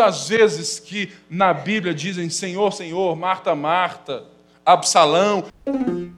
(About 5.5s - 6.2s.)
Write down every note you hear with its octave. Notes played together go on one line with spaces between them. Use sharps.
C#4
C4
B3
F3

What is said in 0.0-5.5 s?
as vezes que na Bíblia dizem Senhor, Senhor, Marta, Marta, Absalão,